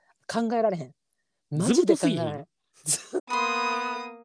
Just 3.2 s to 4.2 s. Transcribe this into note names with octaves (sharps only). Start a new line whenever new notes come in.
A#3 B3 B5 C6 D#6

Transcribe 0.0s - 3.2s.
考えられへん。マずジで考えられへん？